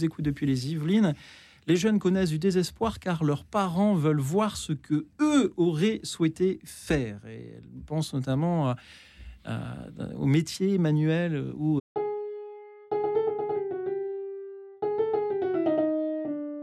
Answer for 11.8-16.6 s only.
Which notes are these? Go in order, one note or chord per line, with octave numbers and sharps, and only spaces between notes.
G#4
G#4
G#4
A4
G#4
G#4
G#4
G4
F#4
G4
G#4
A4
G#4
G4
F#4
E4
D#4
D#4
D4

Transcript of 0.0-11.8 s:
écoute depuis les Yvelines. Les jeunes connaissent du désespoir car leurs parents veulent voir ce que eux auraient souhaité faire. Et elle pense notamment à au métier manuel ou,